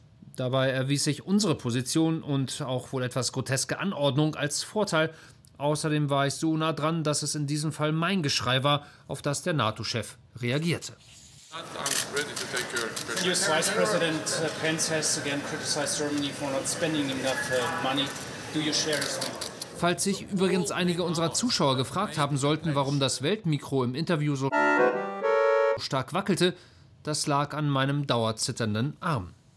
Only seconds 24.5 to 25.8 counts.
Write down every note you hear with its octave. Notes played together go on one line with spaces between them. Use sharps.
D2 D4 E5 A5 A#5 F6
E3 G#3 F#4 B4 C5
G3 G4
A4 A#4 C#5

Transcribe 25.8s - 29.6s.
stark wackelte, das lag an meinem dauerzitternden Arm.